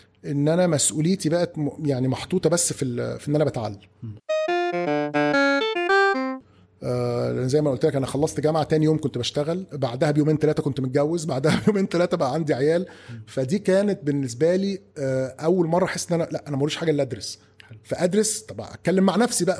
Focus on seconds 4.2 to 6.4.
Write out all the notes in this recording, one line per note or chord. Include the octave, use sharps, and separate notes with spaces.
D#5
F4
F3
D3
D3
C#4
A4
F4
G4
C4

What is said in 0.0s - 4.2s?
إن أنا مسؤوليتي بقت يعني محطوطة بس في في إن أنا بتعلم.